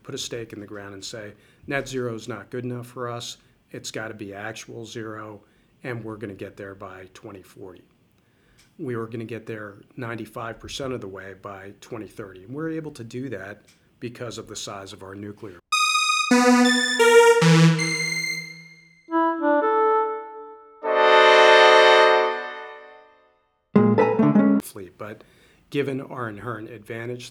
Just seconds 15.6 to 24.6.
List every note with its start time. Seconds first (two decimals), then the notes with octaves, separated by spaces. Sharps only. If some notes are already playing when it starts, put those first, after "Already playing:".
15.72 D#6
16.31 B3
16.65 A6
16.99 A#4
17.41 E3
17.79 C7
19.11 E4
19.41 D4
19.62 A4
20.84 B3 D4 F#4 A4 C5 D#5
23.76 A#2 G#3
23.98 A4 B4 C#5 G#5 A#5
24.19 D3 A3
24.35 G#3 C#4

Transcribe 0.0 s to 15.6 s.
put a stake in the ground and say, net zero is not good enough for us. It's got to be actual zero, and we're going to get there by 2040 we were going to get there 95% of the way by 2030. And we're able to do that because of the size of our nuclear